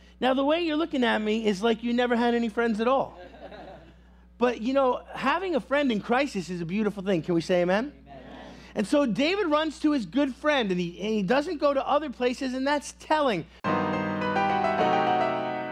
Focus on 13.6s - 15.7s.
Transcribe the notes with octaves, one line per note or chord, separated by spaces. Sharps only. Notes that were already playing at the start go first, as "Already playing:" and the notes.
G2 D#3 F#3 B3 D#4 C5 C6
C5 C6
B4 B5
G4 G5
F#4 F#5
E5
C3 F#3 A3 D#4 F#4 F#5
G4 G5
F#4 F#5
E5